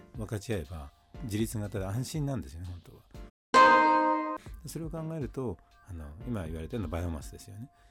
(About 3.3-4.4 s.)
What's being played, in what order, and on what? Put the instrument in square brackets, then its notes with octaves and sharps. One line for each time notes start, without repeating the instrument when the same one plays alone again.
[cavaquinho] D#4 C5